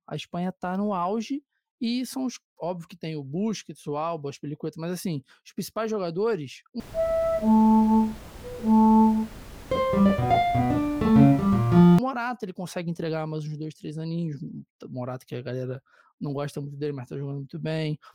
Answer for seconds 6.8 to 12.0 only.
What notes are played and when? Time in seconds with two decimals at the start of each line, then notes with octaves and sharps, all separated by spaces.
6.94 E5
7.40 A3
8.43 B4
8.61 A3
9.71 C5
9.93 G3
10.06 D5
10.18 B2
10.31 F5
10.55 B2
10.70 D4
11.01 A3
11.16 C#3
11.39 G3
11.52 A#2
11.72 F3